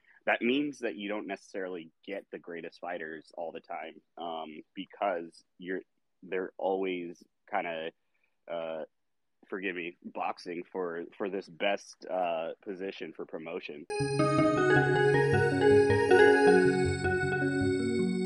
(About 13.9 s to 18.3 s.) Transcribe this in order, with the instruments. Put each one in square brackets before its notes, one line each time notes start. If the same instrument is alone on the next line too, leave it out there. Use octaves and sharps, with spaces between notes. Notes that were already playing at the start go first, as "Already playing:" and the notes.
Already playing: [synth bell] G#4
[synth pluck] C#3
[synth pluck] C#3 [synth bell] D#4
[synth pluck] C#3 [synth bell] D#4
[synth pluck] C#3 [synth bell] F#4
[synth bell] G#4
[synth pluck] C#3 [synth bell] F#4
[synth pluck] C#3 [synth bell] G#4
[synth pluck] C#3 [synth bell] A#4
[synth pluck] G#2 [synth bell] F#4
[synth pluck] C#4
[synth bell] G#4
[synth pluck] G#2
[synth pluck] G#2 [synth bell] A#4
[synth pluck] C#4 [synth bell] F#4
[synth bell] G#4
[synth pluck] C#4
[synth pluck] F#3 [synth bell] F#4
[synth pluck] C#3
F#2
[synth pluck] F#2 [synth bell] F#4
[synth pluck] C#3
[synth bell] F#4
[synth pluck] C#4
G#2
A#3
F#3